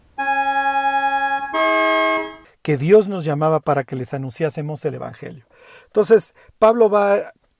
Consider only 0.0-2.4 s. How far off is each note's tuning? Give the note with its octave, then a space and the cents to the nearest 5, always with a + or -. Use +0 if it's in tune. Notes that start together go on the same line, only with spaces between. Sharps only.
C#4 -25 G#5 +0
E4 -45 G#4 +0 C#6 -45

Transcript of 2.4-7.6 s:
que Dios nos llamaba para que les anunciásemos el Evangelio. Entonces, Pablo va